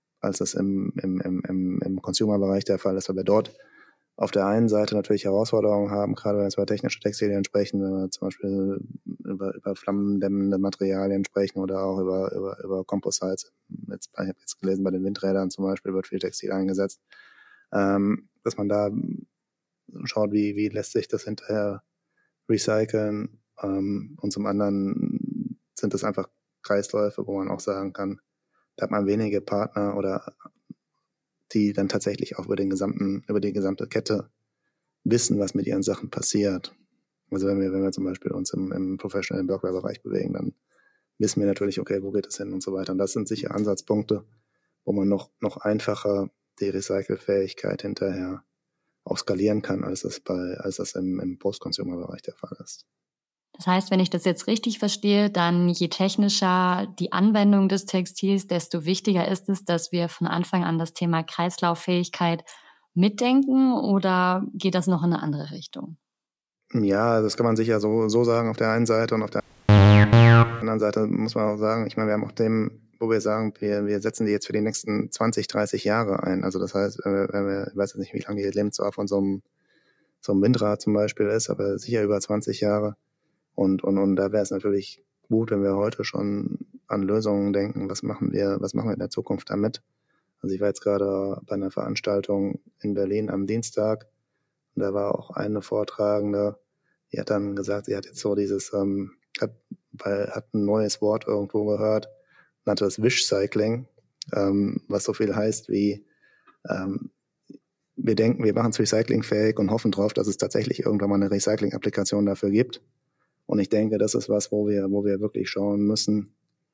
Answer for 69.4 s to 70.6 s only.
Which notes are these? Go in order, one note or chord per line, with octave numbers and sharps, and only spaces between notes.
G#2
G2
G#2
A#2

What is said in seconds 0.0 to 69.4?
als das im, im, im, im Consumer-Bereich der Fall ist, weil wir dort auf der einen Seite natürlich Herausforderungen haben, gerade wenn wir über technische Textilien sprechen, wenn wir zum Beispiel über, über flammendämmende Materialien sprechen oder auch über, über, über Composites. Jetzt, ich habe jetzt gelesen, bei den Windrädern zum Beispiel wird viel Textil eingesetzt, ähm, dass man da schaut, wie, wie lässt sich das hinterher recyceln. Ähm, und zum anderen sind es einfach Kreisläufe, wo man auch sagen kann, da hat man wenige Partner oder die dann tatsächlich auch über den gesamten, über die gesamte Kette wissen, was mit ihren Sachen passiert. Also wenn wir, wenn wir zum Beispiel uns im, im professionellen Workwear-Bereich bewegen, dann wissen wir natürlich, okay, wo geht es hin und so weiter. Und das sind sicher Ansatzpunkte, wo man noch, noch einfacher die Recycelfähigkeit hinterher auch skalieren kann, als das bei, als das im, im Post-Consumer-Bereich der Fall ist. Das heißt, wenn ich das jetzt richtig verstehe, dann je technischer die Anwendung des Textils, desto wichtiger ist es, dass wir von Anfang an das Thema Kreislauffähigkeit mitdenken oder geht das noch in eine andere Richtung? Ja, das kann man sicher so, so sagen auf der einen Seite und auf der